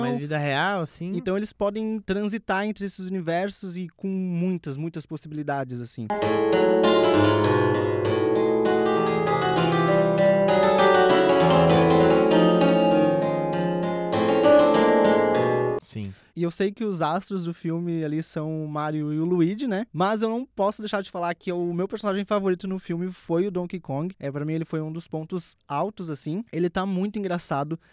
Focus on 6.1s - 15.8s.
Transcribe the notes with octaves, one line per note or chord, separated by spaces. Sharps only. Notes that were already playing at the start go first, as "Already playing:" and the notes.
Already playing: G#3
A2
F#3
G#3 F4
E4
G#2
F4
B2
B2
A2
G#3
G#3 F#4
G4
E2
G#4
C3 G#4
F#4
E3 F4
G4
G3
G3
F#3 G#4
A4
F#3 G4
F#4
C#3 E4
C#4
E2
C4
A2 B3
C4
F#3
C#4
F3 D#4
F3 C#4
D#3
G#3
F3
G#3
A2 C4
C#4
A2 D4
C4
G#3 A#3
G#3
B2